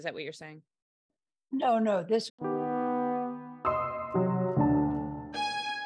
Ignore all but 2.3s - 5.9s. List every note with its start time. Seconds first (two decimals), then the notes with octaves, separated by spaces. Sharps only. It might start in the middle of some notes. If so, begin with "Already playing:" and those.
2.41 D#3 B3 G4
3.65 D#5 C6 D#6 E6
4.14 C3 F#3
4.57 D2 D4 A5
5.35 G#5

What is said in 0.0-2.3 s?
that what you're saying? No, no. This